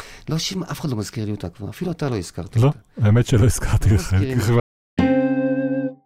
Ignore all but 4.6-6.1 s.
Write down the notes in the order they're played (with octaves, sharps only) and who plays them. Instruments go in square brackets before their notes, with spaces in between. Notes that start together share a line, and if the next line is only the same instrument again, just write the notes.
[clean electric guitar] C#3 [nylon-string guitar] C4 [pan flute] C5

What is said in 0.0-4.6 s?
לא שאף אחד לא מזכיר לי אותה כבר, אפילו אתה לא הזכרת לא, אותה. האמת שלא הזכרתי לא לך, מזכירים כי כבר